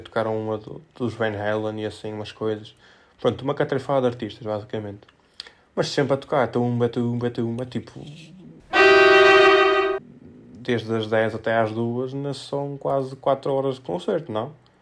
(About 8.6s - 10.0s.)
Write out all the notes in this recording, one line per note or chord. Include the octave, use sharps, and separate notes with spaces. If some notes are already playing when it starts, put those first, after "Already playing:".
E4 F#4 G4 D#5